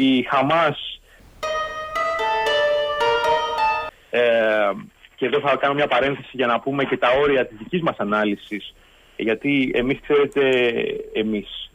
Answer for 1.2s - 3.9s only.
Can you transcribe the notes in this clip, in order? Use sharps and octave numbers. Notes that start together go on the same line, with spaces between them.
D#5
E5
A4
D5
A#4
D#5
A5